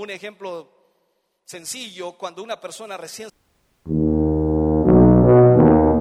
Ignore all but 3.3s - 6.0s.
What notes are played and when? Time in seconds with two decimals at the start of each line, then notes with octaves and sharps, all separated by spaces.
3.88 D#2
4.85 B1
5.24 B2
5.55 D#2